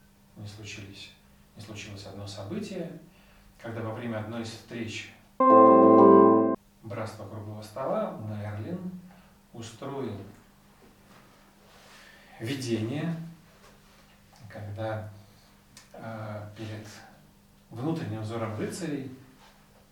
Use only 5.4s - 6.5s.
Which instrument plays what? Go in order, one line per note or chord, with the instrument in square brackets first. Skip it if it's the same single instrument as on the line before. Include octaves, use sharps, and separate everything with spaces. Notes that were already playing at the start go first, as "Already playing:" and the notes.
Already playing: [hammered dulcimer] C4 C5
A2
G3
A2
G3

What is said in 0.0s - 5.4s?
не случились, не случилось одно событие, когда во время одной из встреч